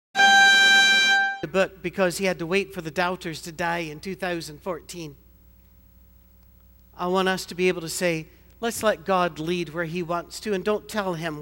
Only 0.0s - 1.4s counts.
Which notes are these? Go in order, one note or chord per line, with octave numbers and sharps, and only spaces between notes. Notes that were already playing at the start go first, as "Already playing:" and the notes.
G5